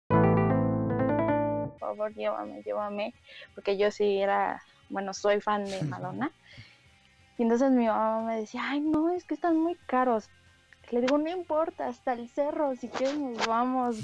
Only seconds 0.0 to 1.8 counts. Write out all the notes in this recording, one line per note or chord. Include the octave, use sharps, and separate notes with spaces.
A1 A2 E3 B3 B4
G4
G4
C4
B3
C4
D4
E4
D4